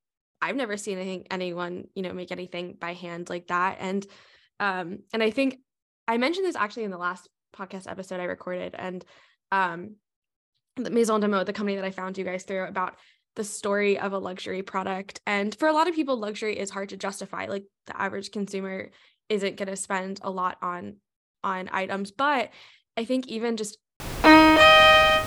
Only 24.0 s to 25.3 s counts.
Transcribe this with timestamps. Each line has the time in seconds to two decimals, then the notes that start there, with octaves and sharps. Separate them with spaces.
24.24 D#4
24.59 D#5 G5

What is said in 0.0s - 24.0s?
I've never seen anything anyone you know make anything by hand like that, and um, and I think I mentioned this actually in the last podcast episode I recorded, and um, the Maison de Mode, the company that I found you guys through about the story of a luxury product. And for a lot of people, luxury is hard to justify. Like the average consumer isn't going to spend a lot on on items but i think even just